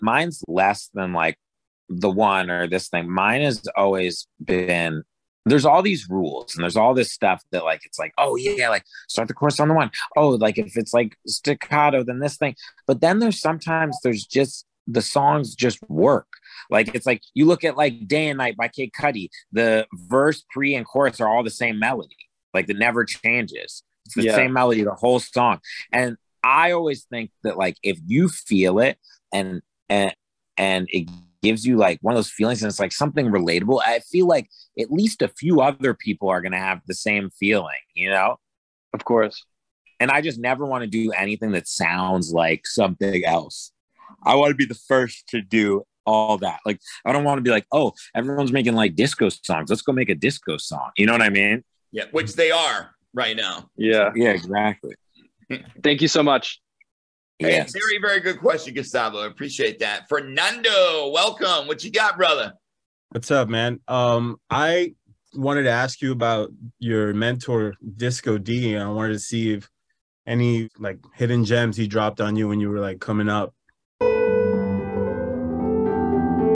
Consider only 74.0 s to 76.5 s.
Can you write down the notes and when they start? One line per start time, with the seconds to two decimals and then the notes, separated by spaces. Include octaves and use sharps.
74.01 A3 B4
74.27 G2
74.53 G2
74.79 G2 G4
74.87 A4
74.96 B4
75.07 E2 C5
75.33 E2
75.50 G4
75.59 G3 A4
75.86 E2 G4
76.13 F2 G4
76.39 A3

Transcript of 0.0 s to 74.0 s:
Mine's less than like the one or this thing. Mine has always been. There's all these rules and there's all this stuff that like it's like oh yeah like start the chorus on the one. Oh like if it's like staccato then this thing. But then there's sometimes there's just the songs just work. Like it's like you look at like day and night by Kid Cudi the verse pre and chorus are all the same melody. Like it never changes. It's the Yeah. same melody the whole song. And I always think that like if you feel it and and and it gives you like one of those feelings and it's like something relatable. I feel like at least a few other people are going to have the same feeling, you know? Of course. And I just never want to do anything that sounds like something else. I want to be the first to do all that. Like, I don't want to be like, oh, everyone's making like disco songs. Let's go make a disco song. You know what I mean? Yeah, which they are right now. Yeah. Yeah, exactly. Thank you so much. Hey, very, very good question, Gustavo. I appreciate that. Fernando, welcome. What you got, brother? What's up, man? Um, I wanted to ask you about your mentor, Disco D. and I wanted to see if any like hidden gems he dropped on you when you were like coming up.